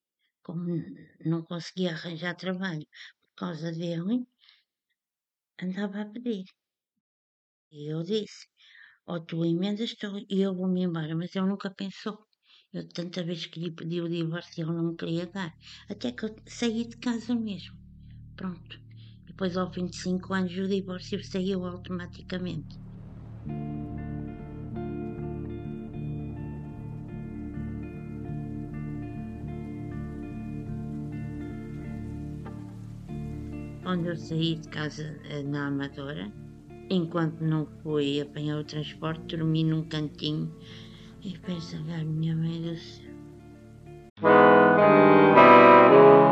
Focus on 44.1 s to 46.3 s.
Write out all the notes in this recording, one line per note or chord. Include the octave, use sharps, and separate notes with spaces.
G#2 E3 G#3 B3
G2 D#3 G#3
B2 G3 C4 E4
C#3 E3 G#3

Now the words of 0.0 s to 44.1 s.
Como não conseguia arranjar trabalho por causa dele, andava a pedir. E eu disse: ou tu emendas e eu vou-me embora. Mas ele nunca pensou. Eu tanta vez que lhe pedi o divórcio ele não me queria dar. Até que eu saí de casa mesmo. Pronto. Depois, ao fim de cinco anos, o divórcio saiu automaticamente. Quando eu saí de casa eh, na Amadora, enquanto não fui apanhar o transporte, dormi num cantinho e pensava, a minha mãe do céu.